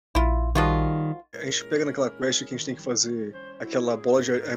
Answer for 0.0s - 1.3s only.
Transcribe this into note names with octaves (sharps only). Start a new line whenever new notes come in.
A#1 E4 F4
D#3 F3 G3 F4 F#4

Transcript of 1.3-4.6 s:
A gente pega naquela quest que a gente tem que fazer aquela bola de, é,